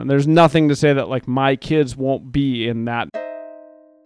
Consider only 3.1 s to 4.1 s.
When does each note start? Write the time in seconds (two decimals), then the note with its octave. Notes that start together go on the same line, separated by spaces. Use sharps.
3.14 D#4 C5 D#5 E5